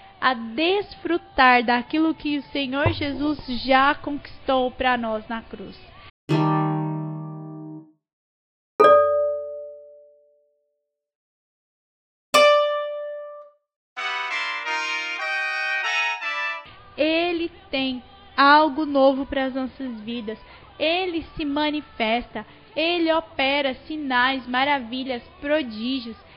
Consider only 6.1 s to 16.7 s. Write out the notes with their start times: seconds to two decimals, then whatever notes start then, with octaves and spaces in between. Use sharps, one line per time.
6.29 D#3 G3 A3
8.80 A4 D5
12.34 D5 D6
13.98 B3 E4 F#4 G4 F#5
14.30 D4 E4 F4 A#4 E5 C6
14.65 D#4 F4 A#4
15.18 F#4 D#5 G5
15.83 A4 E5 F#5 G#5 A#5
16.22 D4 E4 D5 E5 A5 B5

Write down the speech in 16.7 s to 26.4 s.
Ele tem algo novo para as nossas vidas. Ele se manifesta, ele opera sinais, maravilhas, prodígios.